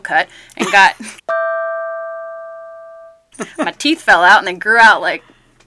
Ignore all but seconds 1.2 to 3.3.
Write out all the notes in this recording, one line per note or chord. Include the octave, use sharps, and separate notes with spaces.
E5 D6 G6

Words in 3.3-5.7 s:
my teeth fell out and they grew out like